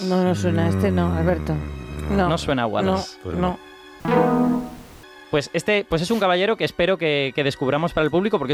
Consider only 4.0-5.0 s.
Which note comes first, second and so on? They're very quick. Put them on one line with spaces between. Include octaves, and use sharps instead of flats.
E3 A#3 B3 G#3 D#4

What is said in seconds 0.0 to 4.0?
No, no suena este, no, Alberto. No, No suena a Wallace. No, Pues no.